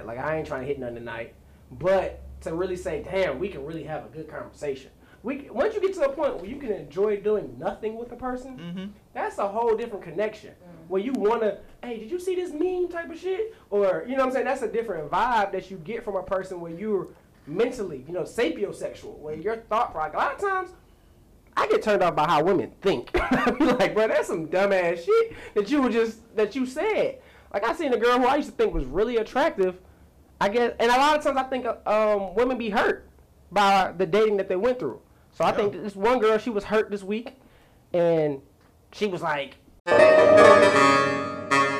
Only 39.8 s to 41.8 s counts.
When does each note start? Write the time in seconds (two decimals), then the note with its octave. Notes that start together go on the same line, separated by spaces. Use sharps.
39.87 F3 D5
39.98 F#3 D#5
40.17 G3 D5
40.29 D#5
40.37 G#3
40.40 A3 D5
40.49 G#3
40.62 G3
40.75 C#3
41.51 C#3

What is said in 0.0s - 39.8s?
Like I ain't trying to hit none tonight. But to really say, damn, we can really have a good conversation. We once you get to a point where you can enjoy doing nothing with a person, mm-hmm. that's a whole different connection. Mm. Where you wanna, hey, did you see this meme type of shit? Or you know what I'm saying? That's a different vibe that you get from a person where you're mentally, you know, sapiosexual, where your thought process. A lot of times, I get turned off by how women think. Like, bro, that's some dumbass shit that you were just that you said. Like I seen a girl who I used to think was really attractive. I guess, and a lot of times I think um, women be hurt by the dating that they went through. So I Yeah. think this one girl, she was hurt this week, and she was like,